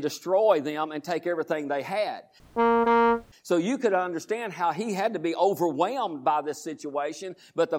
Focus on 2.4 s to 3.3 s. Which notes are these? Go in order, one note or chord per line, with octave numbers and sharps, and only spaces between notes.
A#3
A#3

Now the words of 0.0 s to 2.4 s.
destroy them and take everything they had.